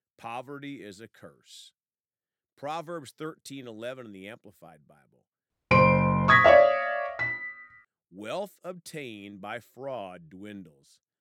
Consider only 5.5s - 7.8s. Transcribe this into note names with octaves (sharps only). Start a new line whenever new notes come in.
F#1 C5 C6 D7
C#6 D#6 G#6 A#6 B6
C#5 D5 E5 F5
B6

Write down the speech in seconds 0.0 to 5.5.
Poverty is a curse. Proverbs 13:11 in the Amplified Bible.